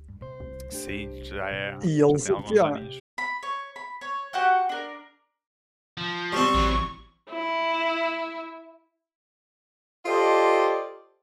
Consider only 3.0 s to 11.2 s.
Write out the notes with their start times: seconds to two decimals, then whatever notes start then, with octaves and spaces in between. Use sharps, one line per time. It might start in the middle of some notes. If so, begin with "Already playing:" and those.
3.18 B5
3.43 C#5
3.76 B5
4.01 C#5
4.33 F#4 G4 F#5 G5
4.69 D4 A#4
5.97 F3
6.33 G3 C4 C#6
6.54 A1 E3 F#3
7.30 E4
10.06 F4 G4 A4 C5 D5 D#5